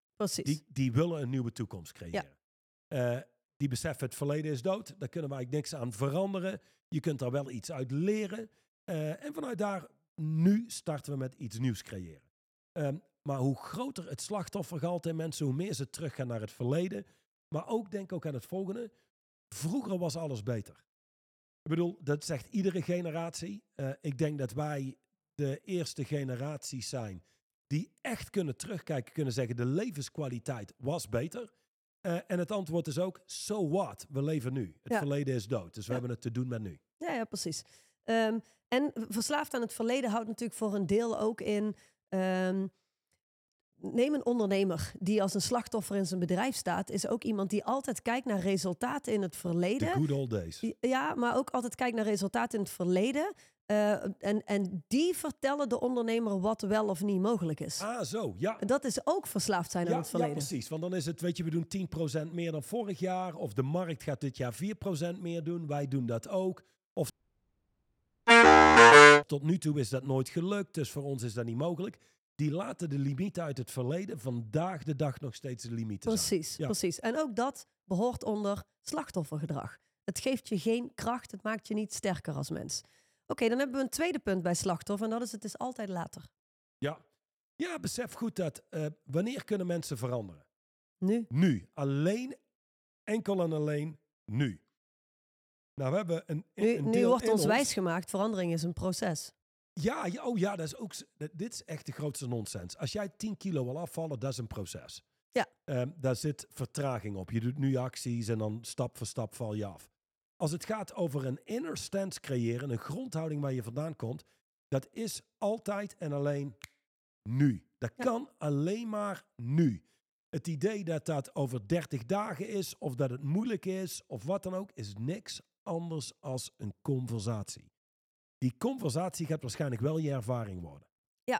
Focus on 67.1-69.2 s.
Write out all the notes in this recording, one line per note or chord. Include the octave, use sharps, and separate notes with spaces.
A#3
D#2
A#2
D3